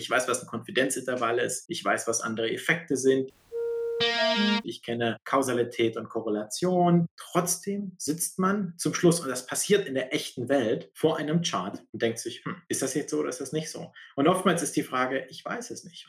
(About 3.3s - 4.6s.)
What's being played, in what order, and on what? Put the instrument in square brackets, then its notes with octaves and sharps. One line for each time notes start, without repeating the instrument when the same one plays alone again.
[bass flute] A#4
[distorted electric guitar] A#3
[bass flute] E5
G#3